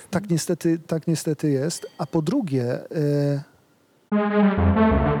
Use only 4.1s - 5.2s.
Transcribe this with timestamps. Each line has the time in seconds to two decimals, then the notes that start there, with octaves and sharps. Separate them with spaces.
4.12 G#3
4.30 G#3
4.42 G3
4.57 F2
4.76 A3
4.91 C#2
5.06 D3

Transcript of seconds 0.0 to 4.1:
tak niestety, tak niestety jest. A po drugie, e,